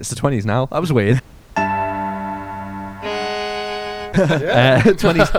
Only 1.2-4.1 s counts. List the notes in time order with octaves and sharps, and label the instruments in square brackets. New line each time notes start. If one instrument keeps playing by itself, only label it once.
[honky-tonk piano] G2 E5 E7 [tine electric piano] A5
[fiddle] G#3 F#5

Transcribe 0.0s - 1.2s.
it's the 20s now. That was weird.